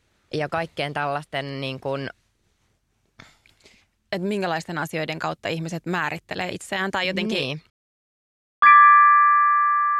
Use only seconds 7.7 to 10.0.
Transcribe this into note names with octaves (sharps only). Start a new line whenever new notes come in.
D6 G#6 A6 B6 D7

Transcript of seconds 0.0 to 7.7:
ja kaikkien tällaisten niin kuin, Että minkälaisten asioiden kautta ihmiset määrittelee itseään tai jotenkin, Niin.